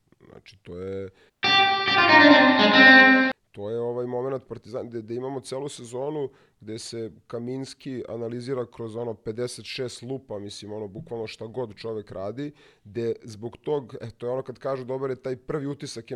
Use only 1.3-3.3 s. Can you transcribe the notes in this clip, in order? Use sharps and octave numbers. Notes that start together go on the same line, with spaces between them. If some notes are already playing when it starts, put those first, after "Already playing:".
G4
G4
F4
D#4
D4
C4
G#3
C4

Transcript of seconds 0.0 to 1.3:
Znači, to je